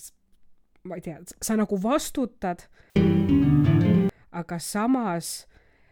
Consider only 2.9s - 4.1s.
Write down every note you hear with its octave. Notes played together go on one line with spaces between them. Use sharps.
F#2 E3 G3
D#2 C#4
B2 D3
F#2 A2 D3 E3
F3 G#3
G3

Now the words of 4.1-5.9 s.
aga samas